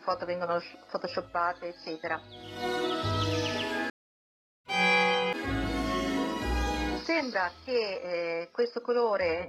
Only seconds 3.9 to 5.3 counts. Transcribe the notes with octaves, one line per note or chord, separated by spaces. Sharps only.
F#3 G#4 B4 G5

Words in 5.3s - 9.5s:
Sembra che eh, questo colore